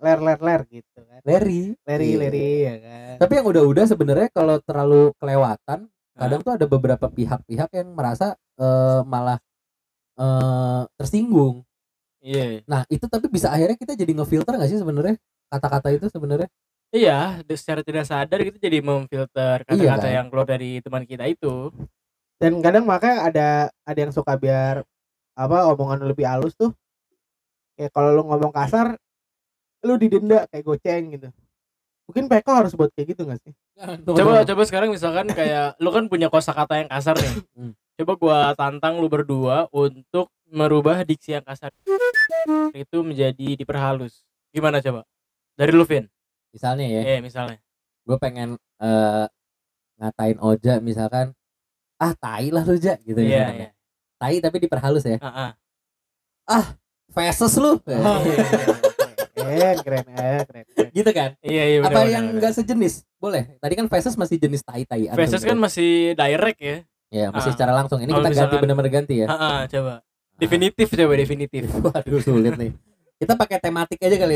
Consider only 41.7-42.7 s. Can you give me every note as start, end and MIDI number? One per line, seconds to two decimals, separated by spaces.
41.87 41.98 67
41.99 42.09 71
42.15 42.24 93
42.31 42.43 76
42.47 42.66 63